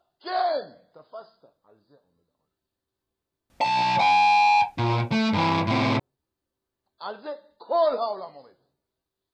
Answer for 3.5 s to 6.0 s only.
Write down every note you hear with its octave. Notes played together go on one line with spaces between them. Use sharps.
B1 A5
F#5 G#5
A#2
A3
G2 E3
A2 C3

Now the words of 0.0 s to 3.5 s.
כן, תפסת, על זה עומד העולם.